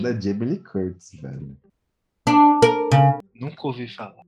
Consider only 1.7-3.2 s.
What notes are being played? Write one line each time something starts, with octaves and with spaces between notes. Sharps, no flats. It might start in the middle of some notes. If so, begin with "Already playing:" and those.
D4
A#4
C#3